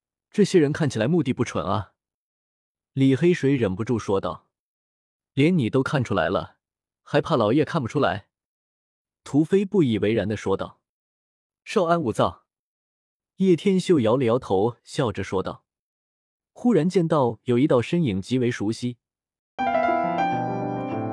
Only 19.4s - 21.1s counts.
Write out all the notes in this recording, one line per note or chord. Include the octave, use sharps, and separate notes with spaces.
B3 G5
F5
B3 E5
F5
E4
F3
D4 G5
B2
G3
D4
C4
A2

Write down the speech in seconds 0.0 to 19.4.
这些人看起来目的不纯啊！李黑水忍不住说道：“连你都看出来了，还怕老叶看不出来？”屠飞不以为然的说道：“少安勿躁。”叶天秀摇了摇头，笑着说道。忽然见到有一道身影极为熟悉，